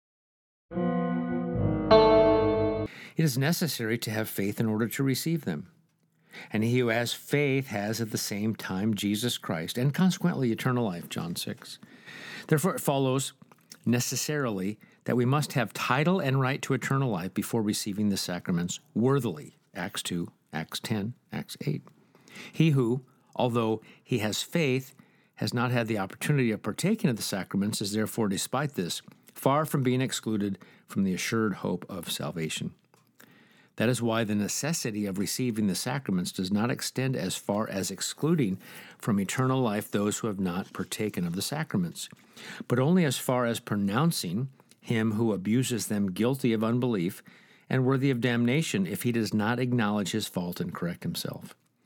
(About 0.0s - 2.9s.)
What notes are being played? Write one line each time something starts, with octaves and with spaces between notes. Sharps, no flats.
F3 B3
G#1 D#3
A3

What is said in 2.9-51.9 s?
it is necessary to have faith in order to receive them. And he who has faith has at the same time Jesus Christ, and consequently eternal life, John 6. Therefore, it follows necessarily that we must have title and right to eternal life before receiving the sacraments worthily, Acts 2, Acts 10, Acts 8. He who, although he has faith, has not had the opportunity of partaking of the sacraments is therefore, despite this, far from being excluded from the assured hope of salvation. That is why the necessity of receiving the sacraments does not extend as far as excluding from eternal life those who have not partaken of the sacraments, but only as far as pronouncing him who abuses them guilty of unbelief and worthy of damnation if he does not acknowledge his fault and correct himself.